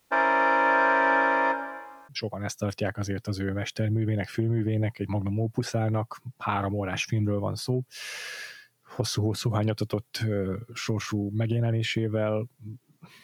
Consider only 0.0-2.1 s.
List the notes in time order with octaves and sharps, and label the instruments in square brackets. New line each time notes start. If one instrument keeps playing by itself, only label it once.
[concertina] C#4 E4 A#4 C5 D5